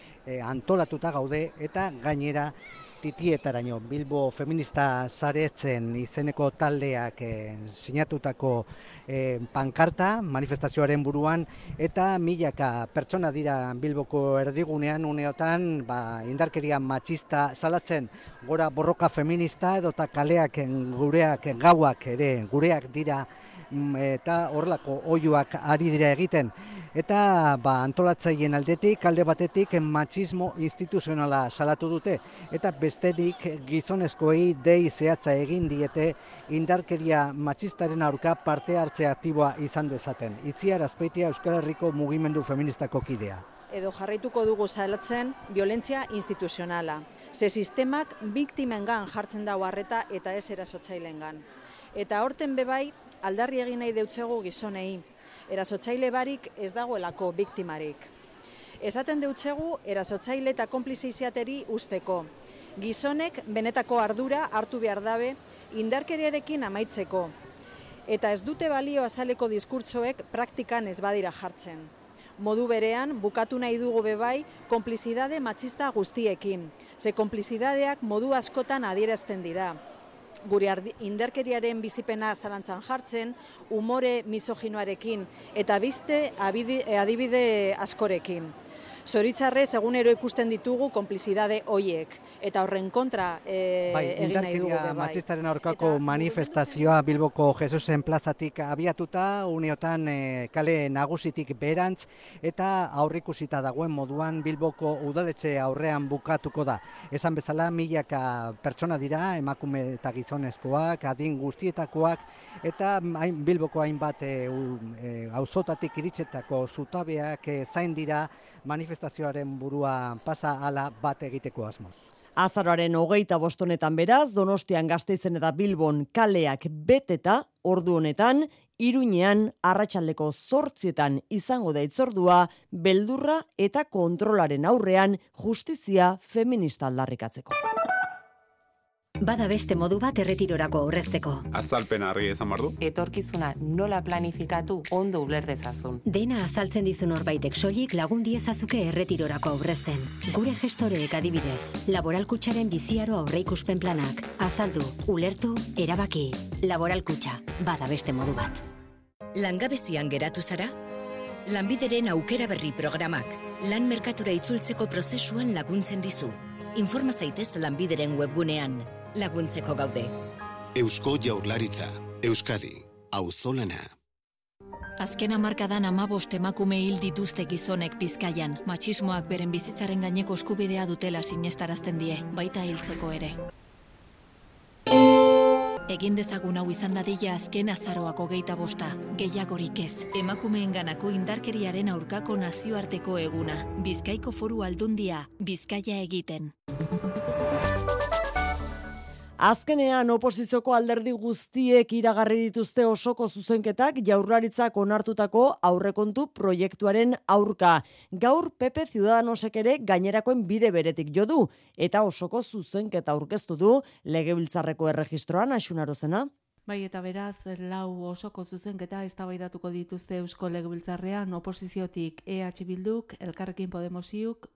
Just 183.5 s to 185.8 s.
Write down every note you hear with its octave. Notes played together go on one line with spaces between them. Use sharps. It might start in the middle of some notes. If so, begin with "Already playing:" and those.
C4 A4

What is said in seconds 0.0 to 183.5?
E, antolatuta gaude eta gainera titietaraino Bilbo feminista zaretzen izeneko taldeak eh, sinatutako eh, pankarta manifestazioaren buruan eta milaka pertsona dira Bilboko erdigunean uneotan ba, indarkeria matxista salatzen gora borroka feminista edota kaleak gureak gauak ere gureak dira eta horrelako oioak ari dira egiten eta ba, antolatzaien aldetik, alde batetik matxismo instituzionala salatu dute, eta bestetik gizonezkoei dei zehatza egin diete indarkeria matxistaren aurka parte hartze aktiboa izan dezaten. Itziar azpeitia Euskal Herriko mugimendu feministako kidea. Edo jarraituko dugu salatzen violentzia instituzionala. Ze sistemak biktimengan jartzen dago harreta eta ez erasotzailengan Eta horten bebai, aldarri egin nahi deutzegu gizonei. Erasotzaile barik ez dagoelako biktimarik. Esaten deutzegu erasotzaile eta konplize iziateri usteko. Gizonek benetako ardura hartu behar dabe indarkeriarekin amaitzeko. Eta ez dute balio azaleko diskurtsoek praktikan ez badira jartzen. Modu berean, bukatu nahi dugu bebai, konplizidade matxista guztiekin. Ze konplizidadeak modu askotan adierazten dira. Gure indarkeriaren bizipena zalantzan jartzen, umore misoginoarekin eta biste adibide askorekin. Zoritzarrez, egunero ikusten ditugu konplizidade hoiek eta horren kontra e, bai, egin nahi dugu. Bai, matxistaren aurkako manifestazioa Bilboko Jesusen plazatik abiatuta, uneotan e, kale nagusitik berantz, eta aurrikusita dagoen moduan Bilboko udaletxe aurrean bukatuko da. Esan bezala, milaka pertsona dira, emakume eta gizonezkoak, adin guztietakoak, eta hain, Bilboko hainbat e, e, auzotatik iritsetako zutabeak e, zain dira manifestazioaren burua pasa ala bat egiteko asmoz. Azaroaren hogeita bostonetan beraz, Donostian gazteizen eta Bilbon kaleak beteta, ordu honetan, Iruñean arratsaldeko zortzietan izango da itzordua, beldurra eta kontrolaren aurrean justizia feminista aldarrikatzeko. Bada beste modu bat erretirorako aurrezteko. Azalpen argi ezan bardu. Etorkizuna nola planifikatu ondo uler dezazun. Dena azaltzen dizun horbaitek soilik lagun diezazuke erretirorako aurrezten. Gure gestoreek adibidez, laboralkutsaren biziaro aurreikuspen planak. Azaldu, ulertu, erabaki. Laboralkutxa, bada beste modu bat. Langabezian geratu zara? Lanbideren aukera berri programak, lan merkatura itzultzeko prozesuan laguntzen dizu. Informa zaitez lanbideren webgunean laguntzeko gaude. Eusko Jaurlaritza, Euskadi, Auzolana. Azken hamarkadan amabost emakume hil dituzte gizonek Bizkaian, matxismoak beren bizitzaren gaineko eskubidea dutela sinestarazten die, baita hiltzeko ere.